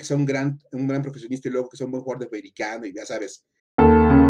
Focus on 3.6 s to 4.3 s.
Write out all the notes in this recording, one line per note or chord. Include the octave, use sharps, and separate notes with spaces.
D#2 A4
C#3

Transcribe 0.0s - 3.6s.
que sea un gran, un gran profesionista y luego que sea un buen jugador de americano y ya sabes,